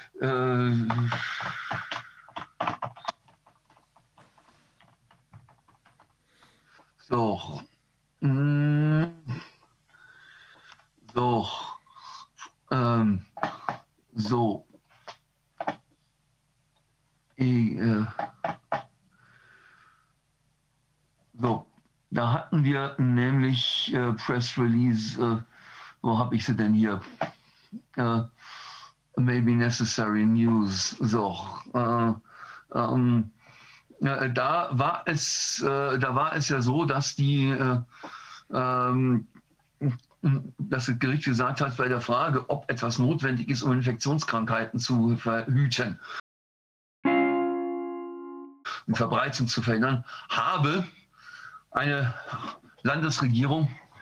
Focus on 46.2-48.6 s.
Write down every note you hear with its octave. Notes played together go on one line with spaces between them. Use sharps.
C#4 F4 F5